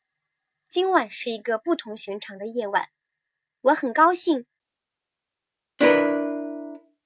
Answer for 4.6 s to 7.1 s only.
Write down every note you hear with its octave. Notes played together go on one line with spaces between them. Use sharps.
D4 E4 A#4 B4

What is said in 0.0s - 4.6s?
今晚是一个不同寻常的夜晚，我很高兴。